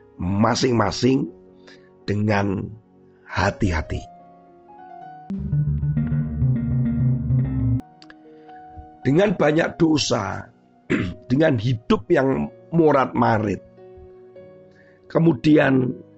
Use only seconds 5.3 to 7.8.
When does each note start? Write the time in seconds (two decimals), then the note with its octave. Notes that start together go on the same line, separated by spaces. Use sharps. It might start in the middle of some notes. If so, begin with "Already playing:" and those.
Already playing: G3
5.38 D2
5.52 D3
5.67 D2
5.82 D3
5.97 D2 A#3
6.12 D3
6.26 D2
6.41 C3
6.56 D2 A#3
6.71 C3
6.85 D2 A#3
7.00 C3
7.15 D2
7.30 C3
7.39 A#3
7.44 C2 C4
7.59 A#2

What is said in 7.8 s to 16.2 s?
dengan banyak dosa, dengan hidup yang morat marit. Kemudian